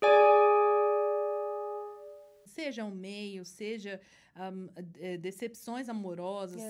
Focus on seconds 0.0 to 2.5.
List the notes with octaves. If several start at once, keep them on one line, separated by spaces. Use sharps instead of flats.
G#4 D5 G#5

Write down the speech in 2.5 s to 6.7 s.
seja um meio, seja eh, decepções amorosas, Aham.